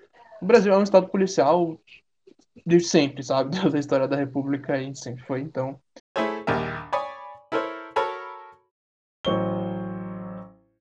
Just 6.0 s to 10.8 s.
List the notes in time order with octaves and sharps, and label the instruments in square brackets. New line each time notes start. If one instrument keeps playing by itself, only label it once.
[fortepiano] A3 E4 G#4 A4 C5 C#5
A#1 D#2 G3 A#4 E5
C#5 D5 G#5 B5 C#6 D#6
E4 A4 A#4 C5 C#5
F#4 A4 A#4 C#5 A5 B5
[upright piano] A1 F#3 C5 C#6 G7